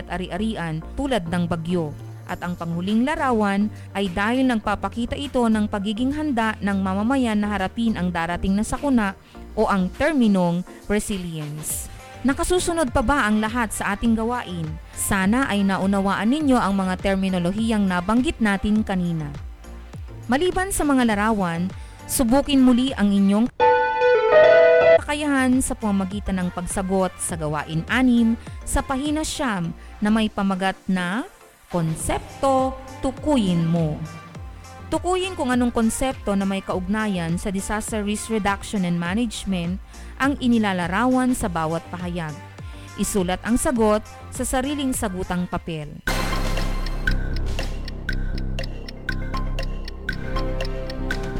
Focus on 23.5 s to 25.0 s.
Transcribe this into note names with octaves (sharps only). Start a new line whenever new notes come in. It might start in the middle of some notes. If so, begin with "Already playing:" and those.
B4 A5
B4
A4
B4 D#5
B4 E5
E5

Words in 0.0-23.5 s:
at ari-arian tulad ng bagyo at ang panghuling larawan ay dahil nagpapakita ito ng pagiging handa ng mamamayan na harapin ang darating na sakuna o ang terminong resilience. Nakasusunod pa ba ang lahat sa ating gawain? Sana ay naunawaan ninyo ang mga terminolohiyang nabanggit natin kanina. Maliban sa mga larawan, subukin muli ang inyong